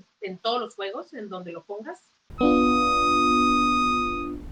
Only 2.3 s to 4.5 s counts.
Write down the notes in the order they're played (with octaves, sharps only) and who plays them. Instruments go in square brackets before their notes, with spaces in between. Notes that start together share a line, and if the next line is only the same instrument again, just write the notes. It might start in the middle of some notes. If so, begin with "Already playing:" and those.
[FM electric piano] B3 D4 F4 [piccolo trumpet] D#6